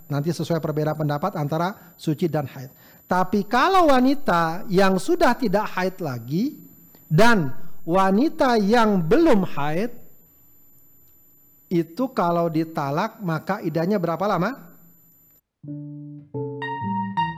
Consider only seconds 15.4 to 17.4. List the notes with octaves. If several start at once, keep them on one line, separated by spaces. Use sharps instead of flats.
D3 D4
C3 C#4 A4
A#5
A2 G3
D2 E3 A#5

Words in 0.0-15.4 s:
Nanti sesuai perbedaan pendapat antara suci dan haid. Tapi kalau wanita yang sudah tidak haid lagi dan wanita yang belum haid itu kalau ditalak maka idahnya berapa lama?